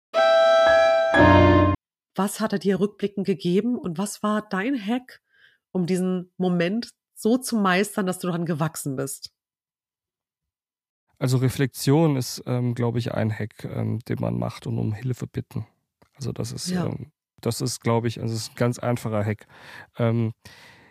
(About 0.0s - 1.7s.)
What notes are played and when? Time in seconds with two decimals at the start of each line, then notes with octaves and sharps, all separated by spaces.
0.14 E5 G5
0.66 G#6
1.14 B1 F#2 D4 D#4 F4 G#6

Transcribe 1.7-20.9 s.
Was hat er dir rückblickend gegeben? Und was war dein Hack, um diesen Moment so zu meistern, dass du daran gewachsen bist? Also Reflexion ist, ähm, glaube ich, ein Hack, ähm, den man macht und um Hilfe bitten. Also das ist, ja. ähm, das ist, glaube ich, also ist ein ganz einfacher Hack. Ähm,